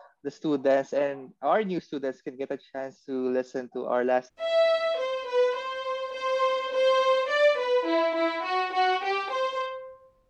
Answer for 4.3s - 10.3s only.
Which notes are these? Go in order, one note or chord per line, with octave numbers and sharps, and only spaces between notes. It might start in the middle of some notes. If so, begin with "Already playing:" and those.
E5
C5
B4
C5
C5
C5
D5
B4
E4
E4
F#4
F#4
G4
C5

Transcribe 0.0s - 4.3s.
the students and our new students can get a chance to listen to our last